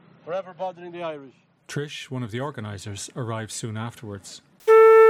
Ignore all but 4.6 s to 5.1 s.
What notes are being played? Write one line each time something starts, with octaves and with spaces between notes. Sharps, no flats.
A4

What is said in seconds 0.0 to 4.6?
forever bothering the Irish. Trish, one of the organisers, arrives soon afterwards.